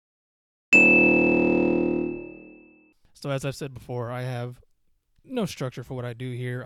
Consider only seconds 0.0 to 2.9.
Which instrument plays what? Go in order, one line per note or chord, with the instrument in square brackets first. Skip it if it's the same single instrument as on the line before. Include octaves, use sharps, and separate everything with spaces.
[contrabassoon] D#1 [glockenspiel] E7